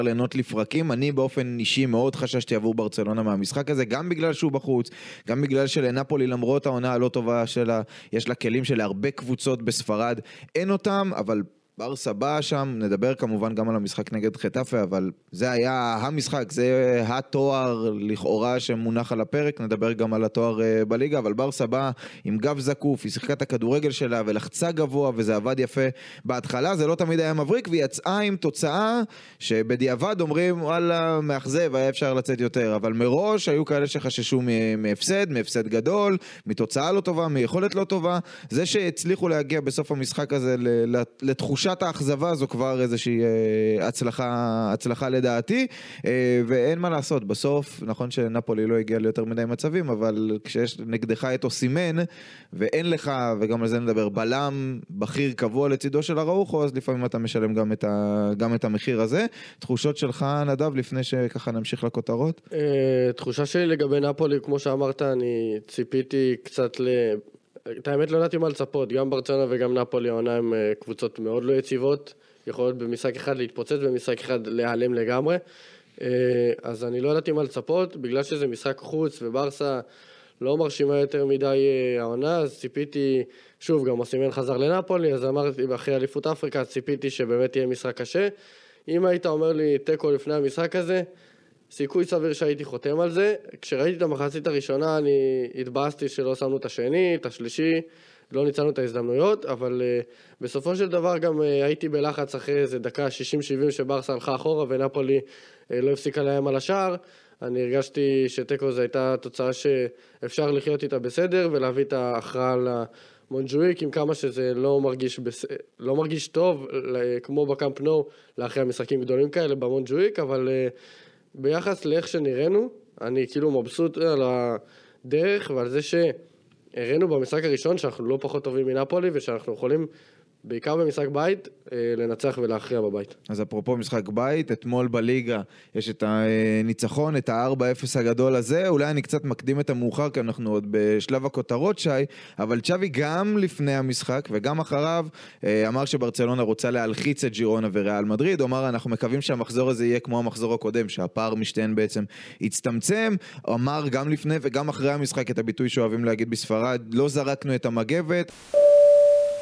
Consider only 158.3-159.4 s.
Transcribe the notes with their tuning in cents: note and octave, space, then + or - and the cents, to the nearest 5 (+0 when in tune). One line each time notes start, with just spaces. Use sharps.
D5 -20